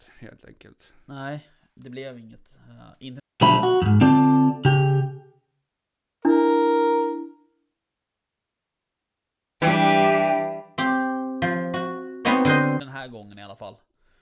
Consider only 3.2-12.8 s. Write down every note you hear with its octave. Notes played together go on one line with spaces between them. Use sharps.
B1 D3 F3 G3 A3 B5
F#4
F2 G#2
D3 C4 F4 A4 D5
C#3 G4
D4 E4 A#4
E3 G3 D4 G4 G5
C4 G4
F3
F#4
B3 C4 D#4 F#4 C#5
D3 C5 D#5